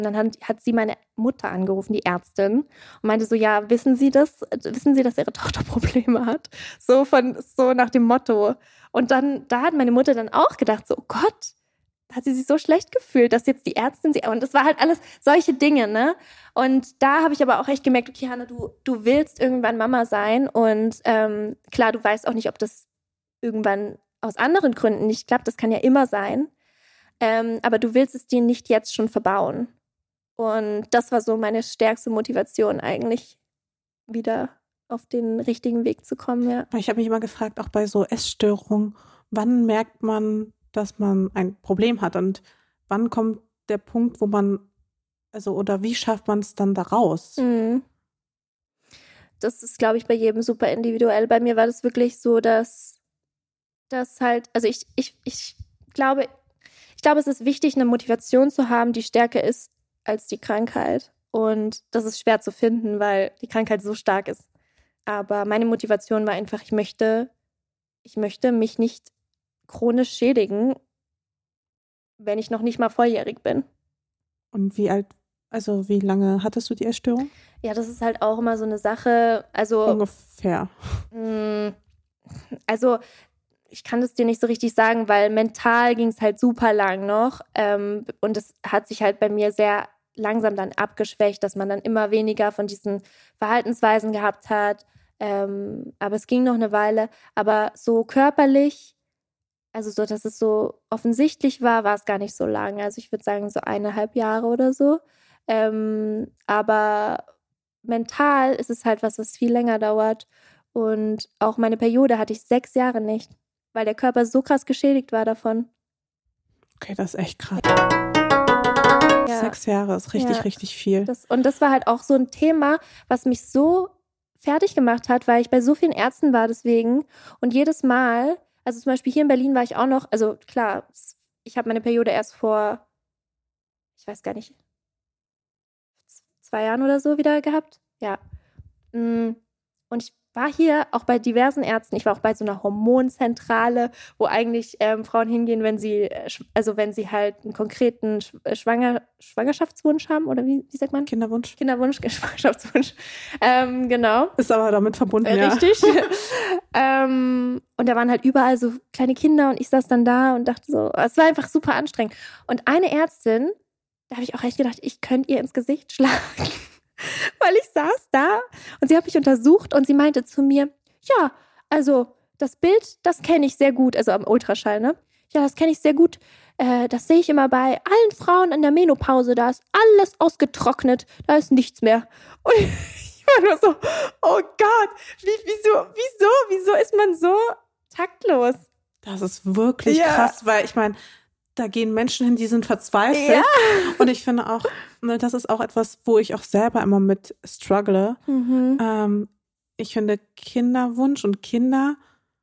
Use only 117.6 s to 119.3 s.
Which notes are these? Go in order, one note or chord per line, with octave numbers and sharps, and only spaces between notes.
B2 F#3 E4
F#4
E4
D#4
C#4
B3
B3
C#4
B3
C#4
D#4
C#5